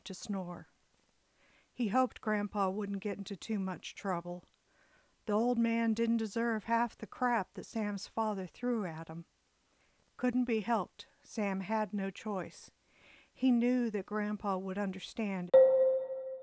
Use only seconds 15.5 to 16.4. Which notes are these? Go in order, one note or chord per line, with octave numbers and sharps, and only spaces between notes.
C5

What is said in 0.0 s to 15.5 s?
to snore. He hoped Grandpa wouldn't get into too much trouble. The old man didn't deserve half the crap that Sam's father threw at him. Couldn't be helped. Sam had no choice. He knew that Grandpa would understand